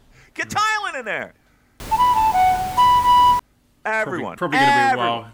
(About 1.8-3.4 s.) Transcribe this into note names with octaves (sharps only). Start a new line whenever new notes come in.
A5
B5
A5
F#5
B5
B5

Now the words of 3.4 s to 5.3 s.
Everyone, Probably, going to be a while.